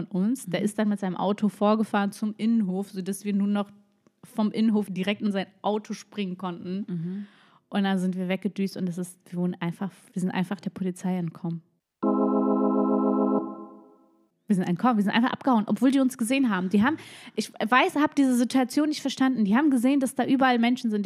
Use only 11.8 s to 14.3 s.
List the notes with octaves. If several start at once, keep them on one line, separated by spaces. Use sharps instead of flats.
G#3 C4 E4